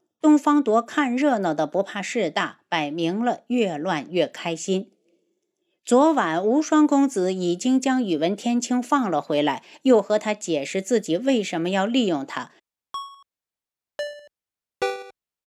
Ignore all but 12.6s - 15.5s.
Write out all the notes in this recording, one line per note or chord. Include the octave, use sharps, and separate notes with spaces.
C#6
D5
G4 B4 G5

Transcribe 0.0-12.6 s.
东方铎看热闹的不怕事大，摆明了越乱越开心。昨晚无双公子已经将宇文天青放了回来，又和他解释自己为什么要利用他。